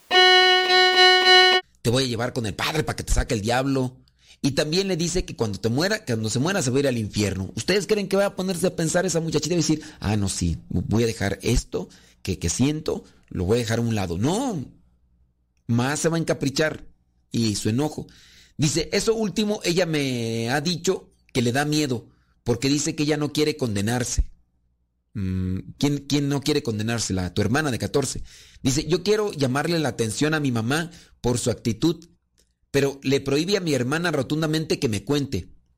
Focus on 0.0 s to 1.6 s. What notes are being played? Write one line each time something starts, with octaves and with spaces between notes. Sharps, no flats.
F#4
F#4
F#4
F#4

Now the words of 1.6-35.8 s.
te voy a llevar con el padre para que te saque el diablo? Y también le dice que cuando te muera, cuando se muera se va a ir al infierno. ¿Ustedes creen que va a ponerse a pensar esa muchachita y decir, ah, no, sí, voy a dejar esto que, que siento, lo voy a dejar a un lado? No, más se va a encaprichar y su enojo. Dice, eso último ella me ha dicho que le da miedo, porque dice que ella no quiere condenarse. Mm, ¿Quién, ¿Quién no quiere condenársela? Tu hermana de 14. Dice, yo quiero llamarle la atención a mi mamá por su actitud pero le prohíbe a mi hermana rotundamente que me cuente.